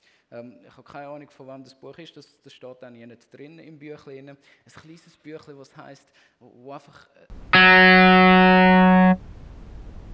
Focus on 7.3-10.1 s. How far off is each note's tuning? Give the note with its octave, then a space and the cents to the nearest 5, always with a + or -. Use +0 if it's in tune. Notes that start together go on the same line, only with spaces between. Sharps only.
F#3 +0